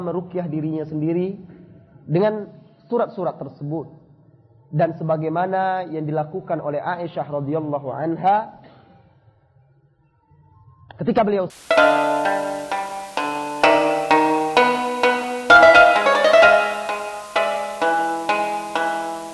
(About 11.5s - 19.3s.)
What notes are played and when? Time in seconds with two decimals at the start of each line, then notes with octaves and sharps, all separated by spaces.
11.71 E5
11.77 D3 D#5 F5
12.25 G3
12.71 G3
13.17 D3
13.63 D#3 D5 E5
14.11 D#3
14.57 B3
15.03 B3
15.50 E3 F5
15.63 E5
15.75 D#5 F5
15.96 G#3
16.06 C#5
16.15 D5
16.24 D#5
16.33 E5
16.42 G#3 D#5 F5
16.89 G#3
17.36 G#3 D5 E5
17.82 E3
18.29 G#3
18.75 E3